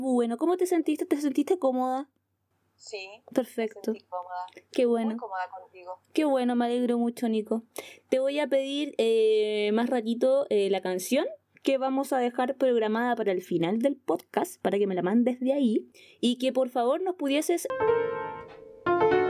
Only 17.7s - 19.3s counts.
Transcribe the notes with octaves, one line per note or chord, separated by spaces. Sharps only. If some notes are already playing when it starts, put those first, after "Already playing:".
Already playing: C5
A4
A#4
F4
A4
F#4